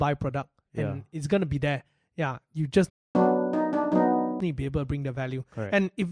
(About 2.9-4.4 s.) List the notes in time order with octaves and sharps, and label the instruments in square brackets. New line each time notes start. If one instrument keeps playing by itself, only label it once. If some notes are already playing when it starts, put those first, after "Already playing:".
[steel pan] F#3 B3 D4
D#4
D4
F#3 B3 D#4